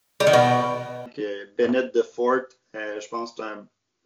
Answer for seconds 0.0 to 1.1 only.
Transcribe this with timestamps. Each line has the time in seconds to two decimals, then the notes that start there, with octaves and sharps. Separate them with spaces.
0.20 G3
0.27 D#3
0.33 B2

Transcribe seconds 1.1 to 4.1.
que Bennett DeFort, je pense que c'est un,